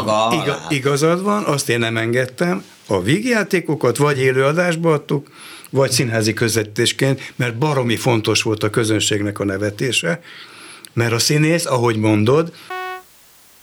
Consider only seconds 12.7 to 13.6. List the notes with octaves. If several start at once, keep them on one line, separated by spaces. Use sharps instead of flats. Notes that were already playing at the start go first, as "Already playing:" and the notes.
Already playing: F#4